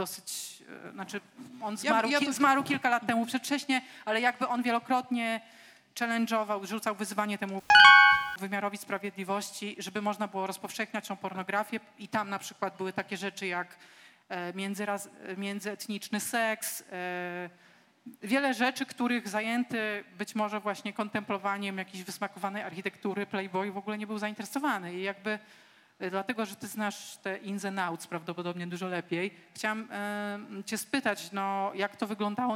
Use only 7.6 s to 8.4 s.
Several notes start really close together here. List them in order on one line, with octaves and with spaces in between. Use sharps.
G#5 F#6 G6 C#6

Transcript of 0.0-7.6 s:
dosyć, y, znaczy on zmarł, ja ki- to- zmarł kilka lat temu przedwcześnie, ale jakby on wielokrotnie challenge'ował, rzucał wyzwanie temu